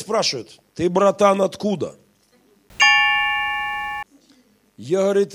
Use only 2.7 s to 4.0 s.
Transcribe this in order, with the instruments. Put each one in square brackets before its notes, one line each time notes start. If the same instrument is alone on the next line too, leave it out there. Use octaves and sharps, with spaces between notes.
[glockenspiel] G#5 C#6 A6 C#7 D7 F7